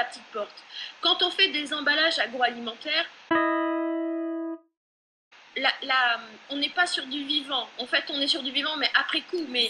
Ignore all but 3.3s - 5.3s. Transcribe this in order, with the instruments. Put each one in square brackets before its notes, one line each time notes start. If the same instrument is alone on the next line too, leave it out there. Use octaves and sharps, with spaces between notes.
[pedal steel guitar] E4 D#5